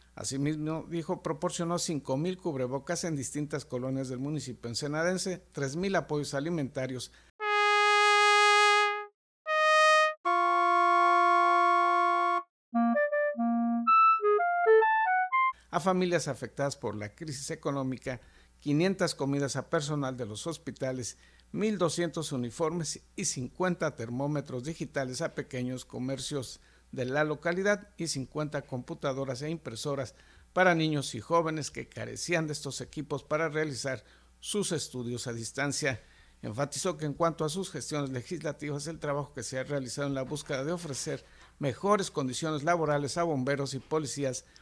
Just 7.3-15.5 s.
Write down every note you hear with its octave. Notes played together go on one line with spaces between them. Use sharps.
G#4
D#5
F4 C#6
A#3
D5
D5
A#3
E6
G#4
F5
A4
A5
F#5
C6